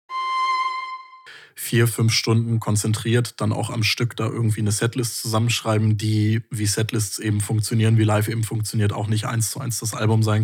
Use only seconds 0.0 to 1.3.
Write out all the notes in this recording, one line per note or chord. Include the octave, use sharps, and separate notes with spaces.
C6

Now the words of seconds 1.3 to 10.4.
vier, fünf Stunden konzentriert dann auch am Stück da irgendwie eine Setlist zusammenschreiben, die wie Setlists eben funktionieren, wie live eben funktioniert, auch nicht eins zu eins das Album sein